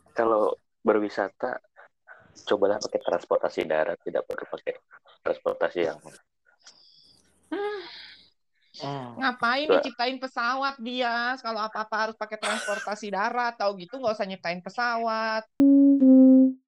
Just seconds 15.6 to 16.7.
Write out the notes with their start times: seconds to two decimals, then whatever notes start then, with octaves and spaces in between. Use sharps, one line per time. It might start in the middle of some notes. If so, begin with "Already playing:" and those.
Already playing: C#4
16.01 C4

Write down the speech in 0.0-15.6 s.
kalau berwisata cobalah pakai transportasi darat tidak perlu pakai transportasi yang Hmm. Ngapain Bah. diciptain pesawat dia? Kalau apa-apa harus pakai transportasi darat, tahu gitu nggak usah nyiptain pesawat.